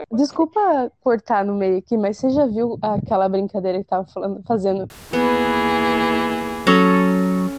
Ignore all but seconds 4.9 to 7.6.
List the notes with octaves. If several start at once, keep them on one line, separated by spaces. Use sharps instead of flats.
D#2 E3 B3 G#4
F#3 C#4 A4 A#5